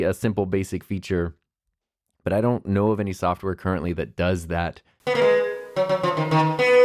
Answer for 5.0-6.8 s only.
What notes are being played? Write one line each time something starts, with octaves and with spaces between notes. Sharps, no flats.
B3
A#3
G#3
F#3
F#3
F3
D#3
D#3
B3